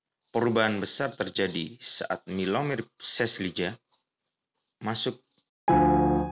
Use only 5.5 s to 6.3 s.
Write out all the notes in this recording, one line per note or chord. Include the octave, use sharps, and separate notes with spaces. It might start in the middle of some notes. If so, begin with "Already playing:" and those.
D2 D3 F3 G#5